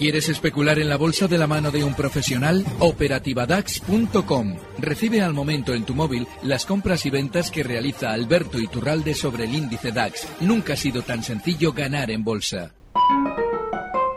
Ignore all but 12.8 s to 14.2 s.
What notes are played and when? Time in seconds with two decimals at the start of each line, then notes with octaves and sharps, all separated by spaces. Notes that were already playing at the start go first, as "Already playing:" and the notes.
12.95 B5
13.09 C#4
13.25 D#5
13.37 A#4
13.53 A4
13.73 F#5
13.94 C5